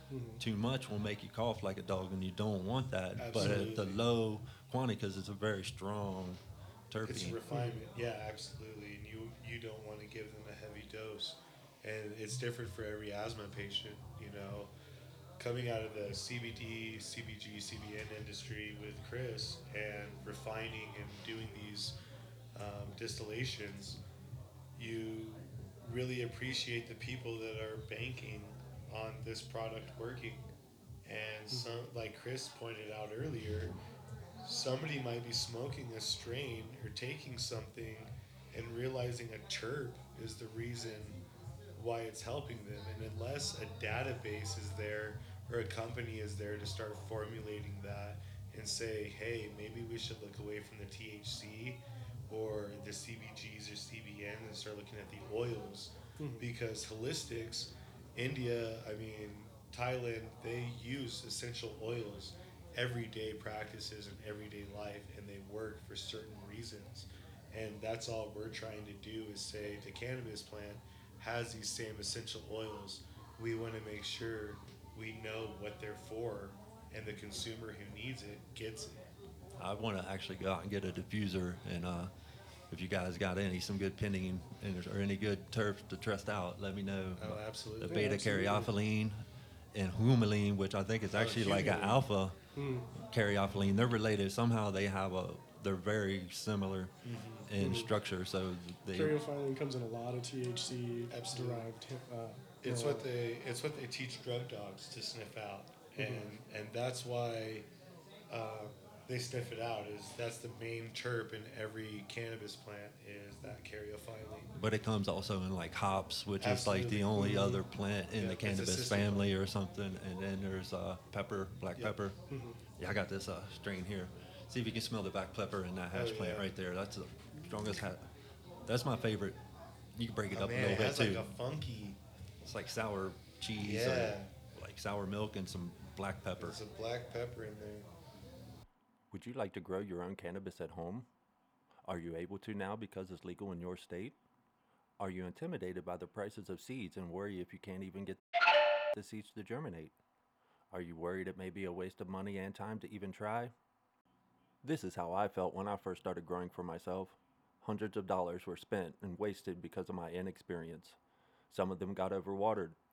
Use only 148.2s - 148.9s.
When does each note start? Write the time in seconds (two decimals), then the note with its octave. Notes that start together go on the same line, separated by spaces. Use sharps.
148.34 F5
148.40 F6
148.46 A5
148.53 D5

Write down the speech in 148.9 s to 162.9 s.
the seeds to germinate? Are you worried it may be a waste of money and time to even try? This is how I felt when I first started growing for myself. Hundreds of dollars were spent and wasted because of my inexperience. Some of them got overwatered,